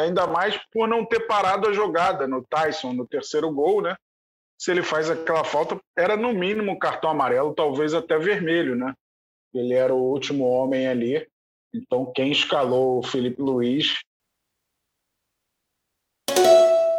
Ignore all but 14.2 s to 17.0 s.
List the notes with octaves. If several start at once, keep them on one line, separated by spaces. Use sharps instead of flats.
C#4
F#4
E5